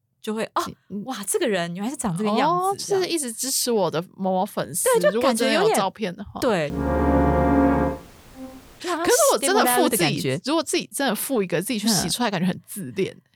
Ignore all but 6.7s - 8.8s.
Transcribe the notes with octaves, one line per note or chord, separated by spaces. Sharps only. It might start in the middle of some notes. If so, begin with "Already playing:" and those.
Already playing: D2 C#3 F3 A#3
D4
C#4
C4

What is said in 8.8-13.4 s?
可是我真的的附自己如果自己真的附一个自己去洗嗯出来，感觉很自恋，